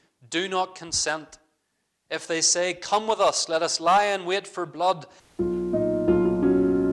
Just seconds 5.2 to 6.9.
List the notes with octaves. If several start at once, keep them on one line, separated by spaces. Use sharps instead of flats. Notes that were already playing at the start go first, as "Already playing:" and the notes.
B1 F4
A#2 D#4
B1 F4
F4
F#3 C#4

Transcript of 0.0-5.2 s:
do not consent. If they say, Come with us, let us lie and wait for blood,